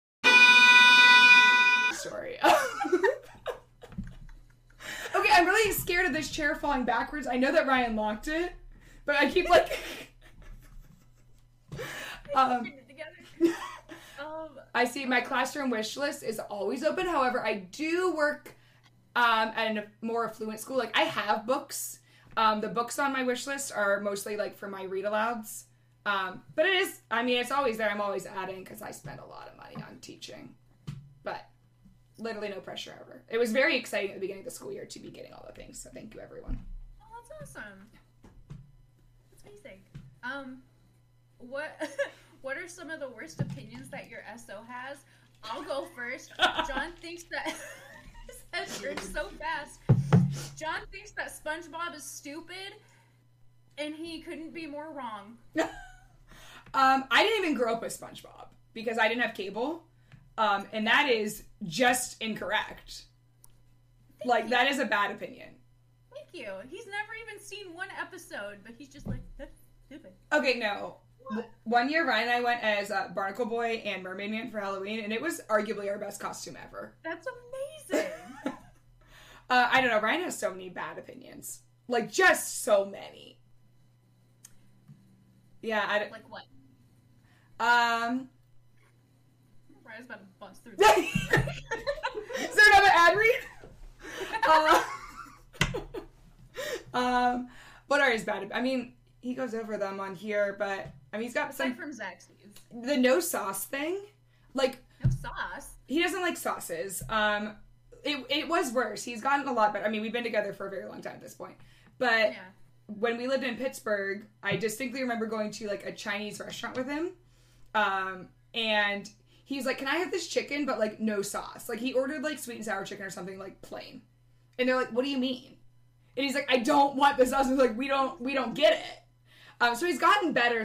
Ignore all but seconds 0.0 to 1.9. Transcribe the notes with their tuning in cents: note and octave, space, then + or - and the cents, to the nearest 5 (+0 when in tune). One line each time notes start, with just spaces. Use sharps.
B4 +0 D#6 -25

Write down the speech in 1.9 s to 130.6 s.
story. okay, I'm really scared of this chair falling backwards. I know that Ryan locked it, but I keep like. um, Put it together. Um, I see my classroom wish list is always open. However, I do work um, at a more affluent school. Like I have books. Um, the books on my wish list are mostly like for my read alouds. Um, but it is. I mean, it's always there. I'm always adding because I spend a lot of money on teaching. But literally no pressure ever. It was very exciting at the beginning of the school year to be getting all the things. So thank you, everyone. oh, that's awesome. That's amazing. Um, what what are some of the worst opinions that your SO has? I'll go first. John thinks that you're so fast. John thinks that SpongeBob is stupid, and he couldn't be more wrong. Um, I didn't even grow up with SpongeBob because I didn't have cable, um, and that is just incorrect. Like that is a bad opinion. Thank you. He's never even seen one episode, but he's just like that's stupid. Okay, no. W- One year, Ryan and I went as uh, Barnacle Boy and Mermaid Man for Halloween, and it was arguably our best costume ever. That's amazing. Uh, I don't know. Ryan has so many bad opinions, like just so many. Yeah, I don't- like what? Um. Ryan's about to bust through. Is there another ad read? Uh, um, what are his bad? I mean, he goes over them on here, but I mean, he's got Aside some from Zaxby's, the no sauce thing. Like no sauce. he doesn't like sauces. Um, it it was worse. He's gotten a lot better. I mean, we've been together for a very long time at this point, but Yeah. when we lived in Pittsburgh, I distinctly remember going to like a Chinese restaurant with him. Um, and he's like, Can I have this chicken, but like no sauce? Like he ordered like sweet and sour chicken or something like plain. And they're like, What do you mean? And he's like, I don't want the sauce. And like, we don't we don't get it. Um, so he's gotten better